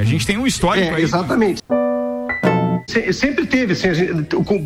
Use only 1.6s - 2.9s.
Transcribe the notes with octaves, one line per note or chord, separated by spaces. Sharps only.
B3 D5
B6
B1 F2 A4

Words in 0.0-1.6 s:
A gente tem um histórico é, aí. Exatamente.